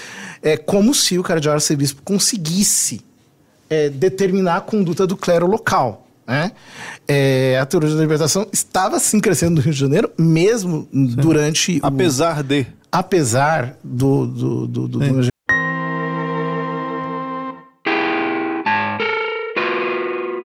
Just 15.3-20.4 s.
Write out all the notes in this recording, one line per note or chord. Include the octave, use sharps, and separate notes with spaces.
E3 C4 A#4 A#6
E4 G4 G#4
G#2 A5
A4 A#4
F4 F#4 B4